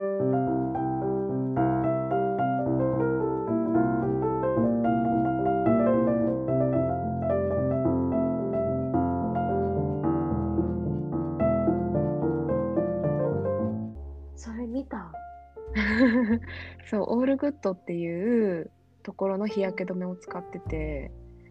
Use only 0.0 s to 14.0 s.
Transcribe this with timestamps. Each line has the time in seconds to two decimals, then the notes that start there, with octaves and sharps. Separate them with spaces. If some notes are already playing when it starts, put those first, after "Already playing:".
Already playing: G3 D5
0.20 C3
0.33 F5
0.47 C2
0.75 C2 G5
1.02 G3
1.29 C3
1.56 C2 F5
1.83 C2 E5
2.11 G3 F5
2.38 C3 F5
2.59 D5
2.66 C2
2.79 C5
2.93 C2
3.00 A#4
3.20 G3 A4
3.47 A#2 E4
3.66 E4
3.74 C2 F4
4.02 C2 G4
4.22 A4
4.30 G3
4.43 C5
4.56 A#2
4.64 D5
4.84 C2 F5
5.05 F5
5.12 C2
5.25 F5
5.39 G3
5.45 F5
5.66 A#2 E5
5.79 D5
5.86 C5
5.93 C2
6.07 D5
6.21 C2
6.27 C5
6.48 C3 E5
6.60 D5
6.73 F2 E5
6.89 F5
7.03 F1
7.22 E5
7.30 G3 D5
7.51 D5
7.57 C3
7.71 E5
7.85 F2
8.12 F1 E5
8.40 G3
8.53 E5
8.66 C3
8.94 F2 F5
9.21 F1
9.35 F5
9.49 G3
9.76 D3
10.03 E2
10.30 E1
10.58 F3
10.85 D3
11.12 E2
11.40 E1 E5
11.67 F3 F5
11.94 D3 D5
12.22 E2 A#4
12.49 E1 C5
12.76 F3 D5
13.04 D3 D5
13.19 C5
13.24 A#4
13.31 G2
13.45 C5
13.58 A1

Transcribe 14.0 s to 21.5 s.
それ見た。そう、 All Good っていう ところの日焼け止めを使ってて、